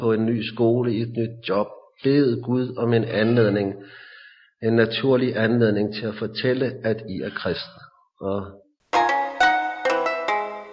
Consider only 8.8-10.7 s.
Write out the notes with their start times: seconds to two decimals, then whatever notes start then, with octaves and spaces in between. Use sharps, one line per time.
8.93 D#3 F4 G#5 A#5
9.09 C#4
9.40 D#4 F#5
9.85 E3 C4
10.06 E5
10.28 G#3